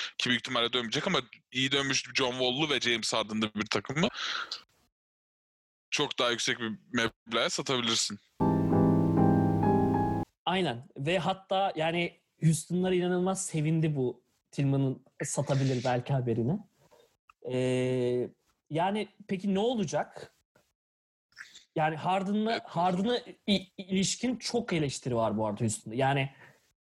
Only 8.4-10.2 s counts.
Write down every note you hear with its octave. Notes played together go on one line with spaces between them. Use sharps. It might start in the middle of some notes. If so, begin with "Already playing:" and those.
Already playing: G#2 E3 G3 C4 A5
G#2 E3 G3 C4
G#2 E3 G3 C4 G5
G#2 E3 G3 C4 G#5
G#5